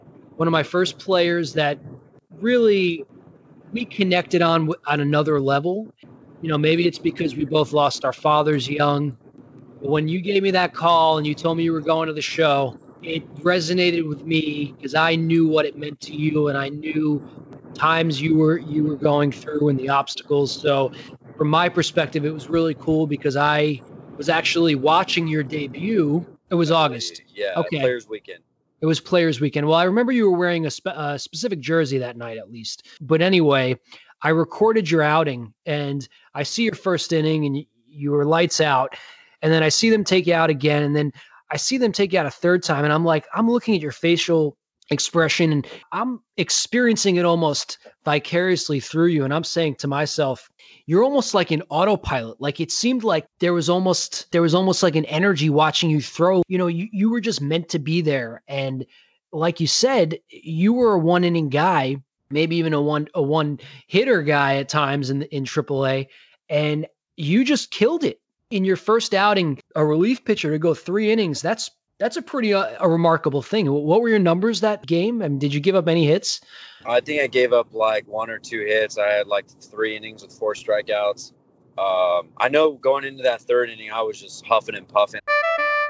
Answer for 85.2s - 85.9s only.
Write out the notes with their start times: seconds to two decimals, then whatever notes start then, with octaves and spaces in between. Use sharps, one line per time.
85.28 D5
85.43 E5
85.58 D5